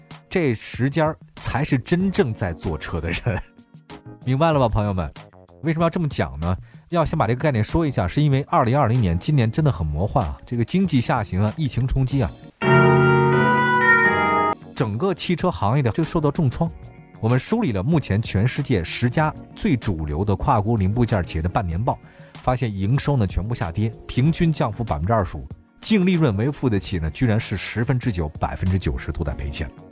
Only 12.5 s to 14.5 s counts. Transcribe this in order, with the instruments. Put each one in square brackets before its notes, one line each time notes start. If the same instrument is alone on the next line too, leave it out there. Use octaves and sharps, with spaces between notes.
[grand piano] F2 C#3 F#3 A3 [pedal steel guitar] A#4
[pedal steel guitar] A#4
[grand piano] A2 F#3 B3 [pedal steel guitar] B4
[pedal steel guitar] B4
A#4
[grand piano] F#2 D#3 G3 [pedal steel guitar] G#4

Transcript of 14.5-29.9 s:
整个汽车行业的就受到重创。我们梳理了目前全世界十家最主流的跨国零部件企业的半年报，发现营收呢全部下跌，平均降幅百分之二十五，净利润为负的企业呢居然是十分之九，百分之九十都在赔钱。